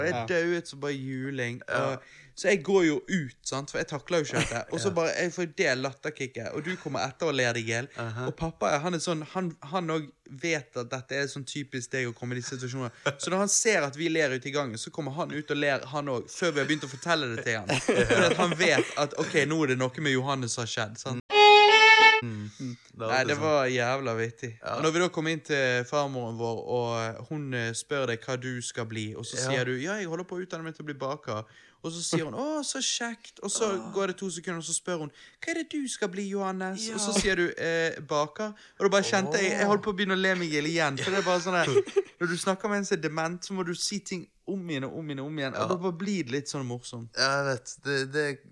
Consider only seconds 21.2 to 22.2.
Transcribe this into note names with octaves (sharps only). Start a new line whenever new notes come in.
G#4
A4